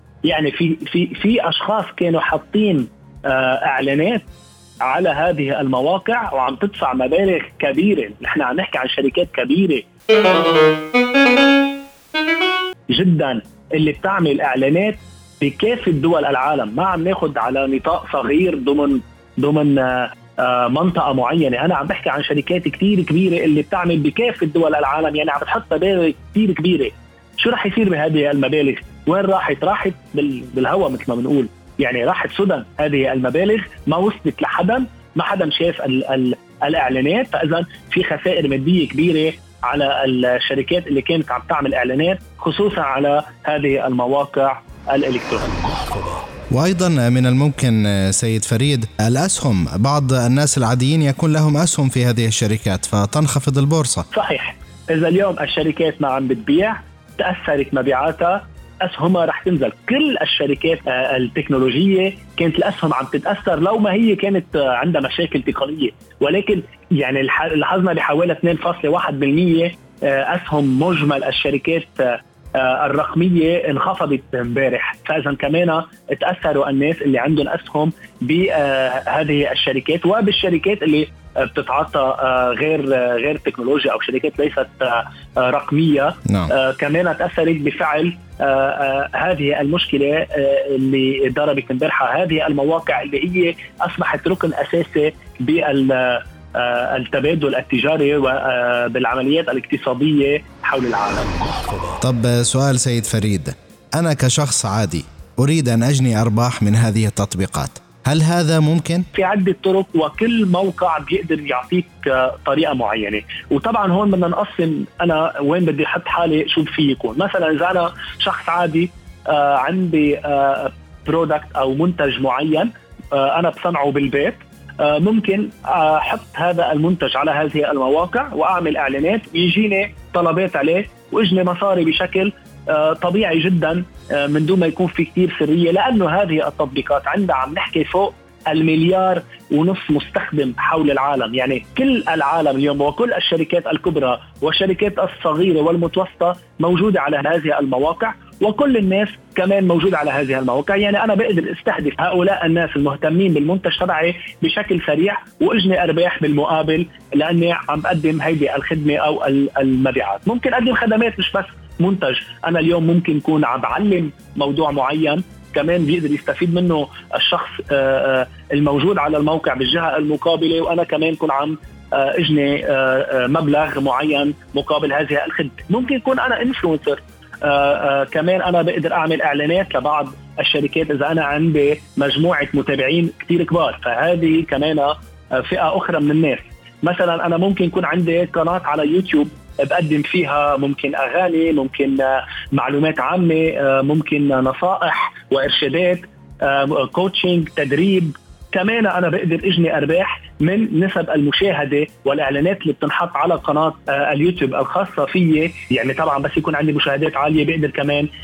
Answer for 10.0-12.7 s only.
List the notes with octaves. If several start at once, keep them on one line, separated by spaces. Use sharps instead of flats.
A3
G#3
F#3
E3
E3
D#3
B3
C#4
B3
C#4
D#4
E4
F#4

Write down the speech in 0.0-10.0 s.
يعني في في في أشخاص كانوا حاطين إعلانات على هذه المواقع وعم تدفع مبالغ كبيرة، نحن عم نحكي عن شركات كبيرة